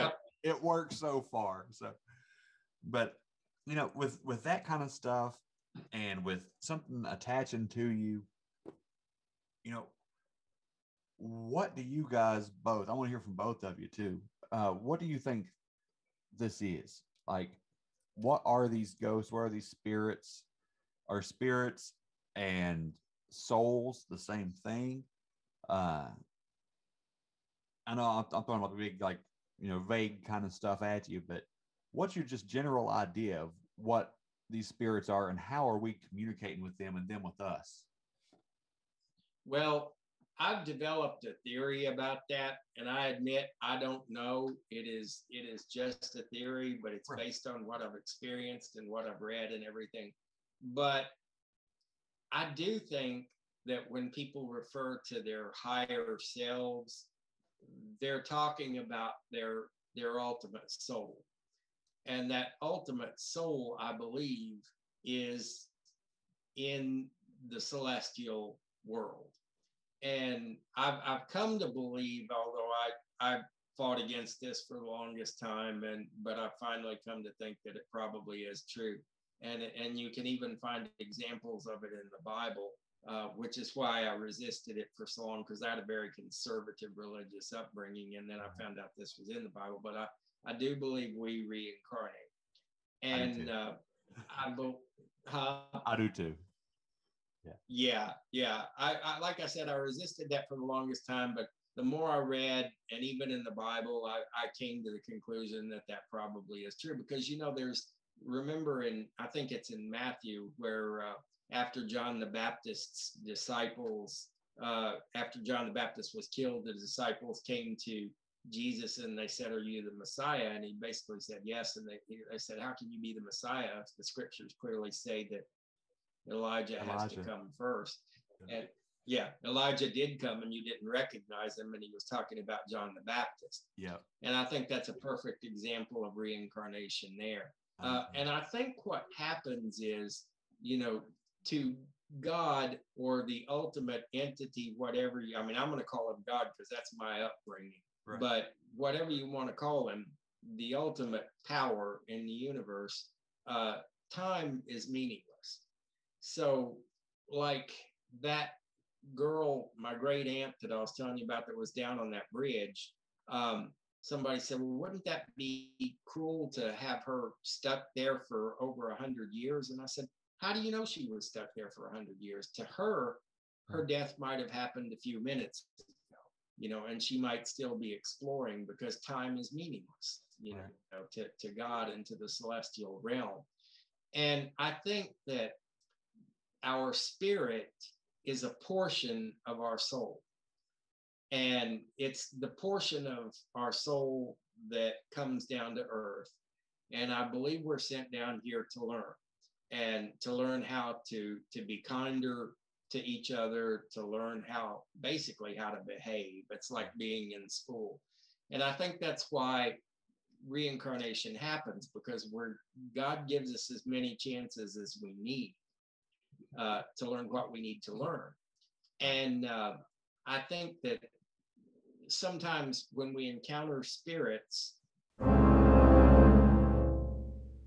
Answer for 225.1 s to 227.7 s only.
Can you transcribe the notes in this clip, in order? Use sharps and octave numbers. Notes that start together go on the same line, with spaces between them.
C2 A2 C#3 E3 G#3 C4